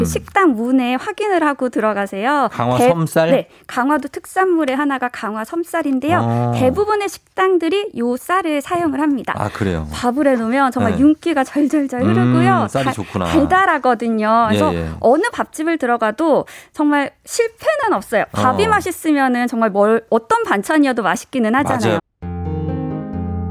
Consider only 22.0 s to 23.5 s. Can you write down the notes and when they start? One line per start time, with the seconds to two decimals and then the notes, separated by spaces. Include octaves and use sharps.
22.22 F2
22.45 D#3
22.69 C4
22.91 G#3
23.13 F2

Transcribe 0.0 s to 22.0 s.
그 식당 문에 확인을 하고 들어가세요. 강화 섬쌀? 네, 강화도 특산물의 하나가 강화 섬쌀인데요. 어. 대부분의 식당들이 요 쌀을 사용을 합니다. 아, 그래요. 밥을 해놓으면 정말 네. 윤기가 절절절 흐르고요. 음, 쌀이 달- 좋구나. 달달하거든요. 그래서 예, 예. 어느 밥집을 들어가 도 정말 실패는 없어요. 밥이 어. 맛있으면은 정말 뭘 어떤 반찬이어도 맛있기는 하잖아요.